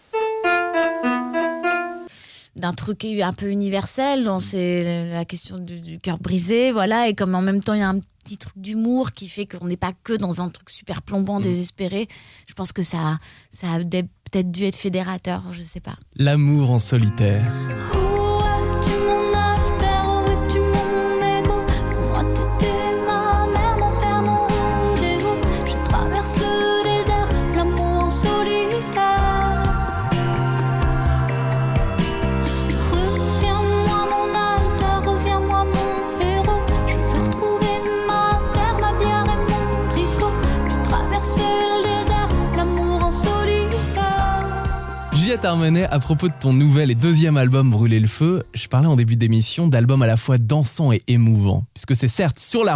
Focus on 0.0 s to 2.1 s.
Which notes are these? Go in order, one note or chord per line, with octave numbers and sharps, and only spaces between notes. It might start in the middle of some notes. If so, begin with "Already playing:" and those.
A4
F4
E4
B3
E4
F4